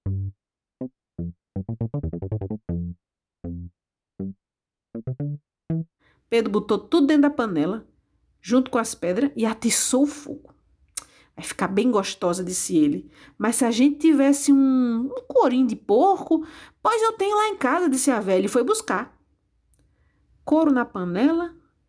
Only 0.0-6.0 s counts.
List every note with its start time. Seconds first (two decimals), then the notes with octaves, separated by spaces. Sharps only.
0.06 G2
0.81 C3
1.18 F2
1.56 G2
1.69 A#2
1.81 A#2
1.94 D3
2.03 E2
2.13 F2
2.22 G2
2.32 A2
2.41 G2
2.50 A2
2.69 F2
3.44 F2
4.19 G2
4.95 A#2
5.07 C3
5.20 D3
5.70 E3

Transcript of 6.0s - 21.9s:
Pedro botou tudo dentro da panela, junto com as pedras, e atiçou o fogo. Vai ficar bem gostosa, disse ele. Mas se a gente tivesse um, um corinho de porco, pois eu tenho lá em casa, disse a velha, e foi buscar. Couro na panela,